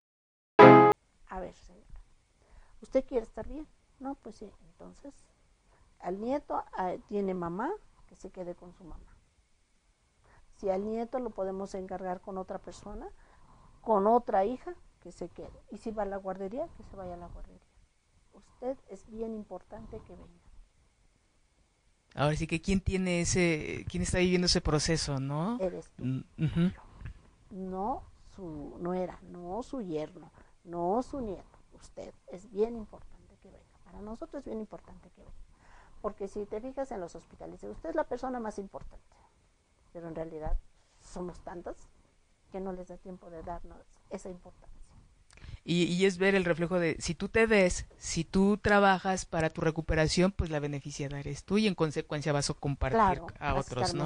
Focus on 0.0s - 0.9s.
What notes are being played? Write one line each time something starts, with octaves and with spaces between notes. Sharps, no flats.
C3 F3 G#3 E4 G#4